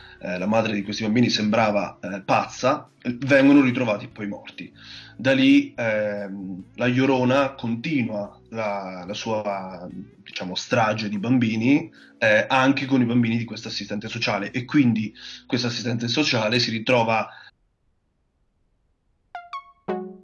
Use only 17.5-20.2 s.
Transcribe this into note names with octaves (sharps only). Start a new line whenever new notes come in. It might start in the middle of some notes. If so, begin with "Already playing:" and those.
F5
C#6
F#3 G#3 F#4